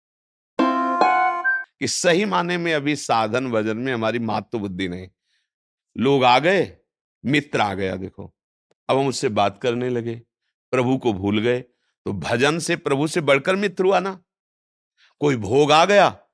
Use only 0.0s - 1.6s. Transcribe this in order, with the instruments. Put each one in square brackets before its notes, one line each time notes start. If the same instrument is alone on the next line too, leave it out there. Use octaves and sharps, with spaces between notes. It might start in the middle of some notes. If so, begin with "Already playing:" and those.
[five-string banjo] C4 E4 [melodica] F4
[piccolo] F#5 [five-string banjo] G#5
[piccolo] G6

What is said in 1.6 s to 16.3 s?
कि सही माने में अभी साधन वज़न में हमारी महत्व बुद्धि नहीं। लोग आ गए, मित्र आ गया, देखो। अब हम उससे बात करने लगे, प्रभु को भूल गए तो भजन से प्रभु से बढ़कर मित्र हुआ ना। कोई भोग आ गया,